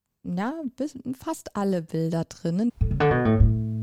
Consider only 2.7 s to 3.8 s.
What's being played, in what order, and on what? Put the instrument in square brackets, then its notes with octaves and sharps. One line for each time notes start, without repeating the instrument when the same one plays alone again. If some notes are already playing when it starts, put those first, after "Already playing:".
[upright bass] A2
C#3
D3
B2
A2
A2